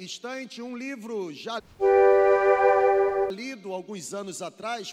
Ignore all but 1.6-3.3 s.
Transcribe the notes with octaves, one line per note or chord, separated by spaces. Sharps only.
G4 B4 D5 G5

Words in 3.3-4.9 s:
lido alguns anos atrás